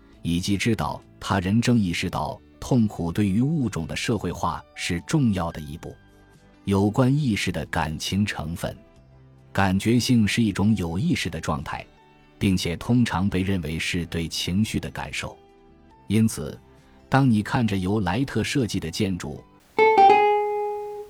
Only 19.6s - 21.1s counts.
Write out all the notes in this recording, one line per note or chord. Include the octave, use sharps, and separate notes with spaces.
A4
G4
G#4